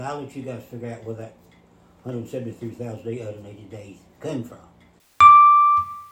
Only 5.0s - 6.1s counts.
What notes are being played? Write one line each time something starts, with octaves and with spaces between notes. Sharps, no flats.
D6